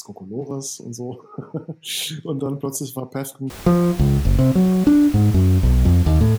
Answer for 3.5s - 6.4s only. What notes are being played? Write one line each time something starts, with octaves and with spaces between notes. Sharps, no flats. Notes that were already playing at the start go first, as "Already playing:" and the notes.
F3
C#2
F#1
C3
F#3
D4
G#2
F#2
B1
F2
D#2
A2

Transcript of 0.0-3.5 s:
Kokolores und so. und dann plötzlich war Pefken